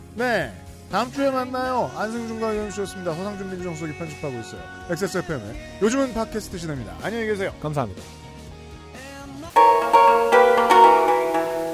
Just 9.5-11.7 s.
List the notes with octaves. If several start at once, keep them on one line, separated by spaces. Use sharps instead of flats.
E3 A#4 C#5
A#3
A#4 C#5
A#3
A#3 G4 B4
A#3
F#4 A#4
E3
E3
E3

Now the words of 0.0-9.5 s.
네. 다음 주에 만나요. 안승준과 이현수였습니다. 서상준 민정수석이 편집하고 있어요. XSFM의 요즘은 팟캐스트 시대입니다. 안녕히 계세요. 감사합니다.